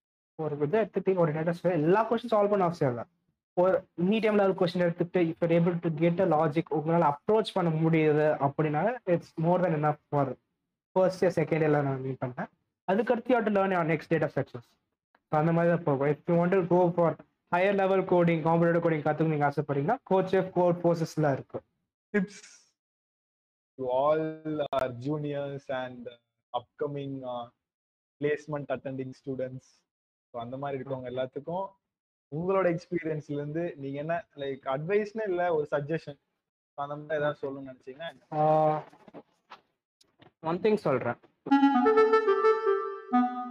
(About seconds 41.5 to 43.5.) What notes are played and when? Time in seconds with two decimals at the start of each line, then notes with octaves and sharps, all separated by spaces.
41.51 C#4
41.62 C#4
41.74 B3
41.85 A4
41.97 A4
42.13 A4
42.27 G4
42.44 A4
42.66 G4
43.13 B3